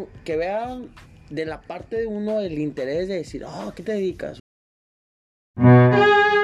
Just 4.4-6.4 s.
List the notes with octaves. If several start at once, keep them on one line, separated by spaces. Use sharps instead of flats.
B2
G#4